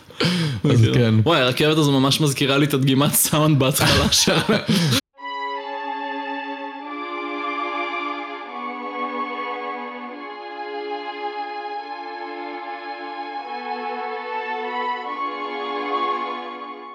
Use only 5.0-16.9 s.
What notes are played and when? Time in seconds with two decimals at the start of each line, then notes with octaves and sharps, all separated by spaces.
5.19 C#4 G#4 B5
5.60 A5
6.84 D4 F4 G#4 D6
8.49 B3 D4 G#4 C#6
10.14 D4 F4 G#4 G#5
11.80 D4 F4 A4
12.62 G#5
13.44 B3 F#4 A4
14.27 A5
14.68 B5
15.09 B3 D4 F4 G#4 C#6